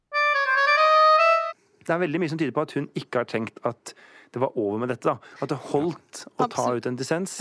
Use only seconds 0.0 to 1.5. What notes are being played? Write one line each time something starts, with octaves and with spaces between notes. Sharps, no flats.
D5
C#5
C5
C#5
D5
D#5
E5